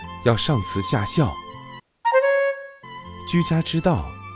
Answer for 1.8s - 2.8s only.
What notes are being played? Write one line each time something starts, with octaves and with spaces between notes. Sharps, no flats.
A#5
C5
C#5